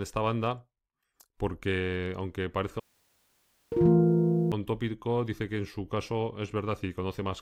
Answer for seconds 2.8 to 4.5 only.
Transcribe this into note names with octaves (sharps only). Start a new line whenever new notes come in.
E3 A3 F4 A#4